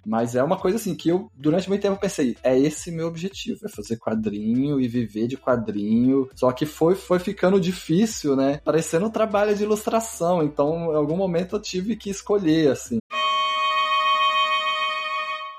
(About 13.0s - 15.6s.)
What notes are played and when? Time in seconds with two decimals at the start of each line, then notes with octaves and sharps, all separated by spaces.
13.12 D#5 C#6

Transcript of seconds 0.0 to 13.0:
Mas é uma coisa assim que eu, durante muito tempo, pensei: é esse meu objetivo, é fazer quadrinho e viver de quadrinho. Só que foi, foi ficando difícil, né? Parecendo um trabalho de ilustração. Então, em algum momento eu tive que escolher, assim.